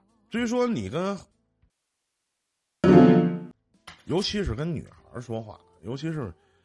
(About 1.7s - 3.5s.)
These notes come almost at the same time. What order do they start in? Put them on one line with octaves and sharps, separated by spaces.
F#3 D3 F3 B2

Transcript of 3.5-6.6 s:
尤其是跟女孩说话，尤其是